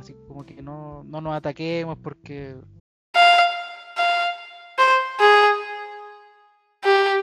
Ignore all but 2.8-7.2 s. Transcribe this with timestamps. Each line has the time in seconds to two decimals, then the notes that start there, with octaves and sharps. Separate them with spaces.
3.16 F5
3.97 F5
4.78 C5
5.20 G#4
6.84 G4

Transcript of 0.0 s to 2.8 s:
así como que no, no nos ataquemos porque